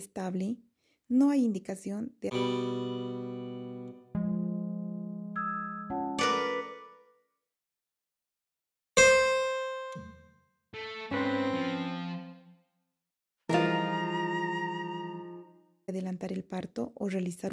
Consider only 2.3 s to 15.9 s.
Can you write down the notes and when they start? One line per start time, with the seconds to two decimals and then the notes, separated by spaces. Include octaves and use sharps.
2.31 B2 G3
4.15 F3 G#3
5.36 D#6 E6 G#6
5.90 C#4 F4 C#5 F#5 A5
6.18 A#4 B4 D5 D6 C#7
8.97 C5
10.74 A3
11.11 G#2 C4 C#4 B4 C5
11.54 F3
13.49 E3 F3 G3 D#4 F4 G#4 A#4 A#5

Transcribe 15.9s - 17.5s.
adelantar el parto o realizar